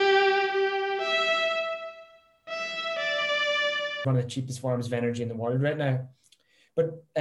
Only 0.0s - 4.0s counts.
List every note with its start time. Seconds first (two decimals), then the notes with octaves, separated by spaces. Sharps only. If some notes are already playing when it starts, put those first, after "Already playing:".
Already playing: G4
0.52 G4
1.02 E5
2.49 E5
2.99 D5